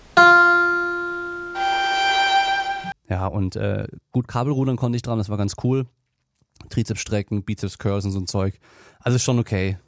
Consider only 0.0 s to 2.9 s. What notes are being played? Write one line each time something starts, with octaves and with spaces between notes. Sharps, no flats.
F4
G5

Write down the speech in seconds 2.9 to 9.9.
Ja, und äh, gut Kabelrudern konnte ich dran, das war ganz cool. Trizepsstrecken, Bizeps Curls und so ein Zeug. Also ist schon okay.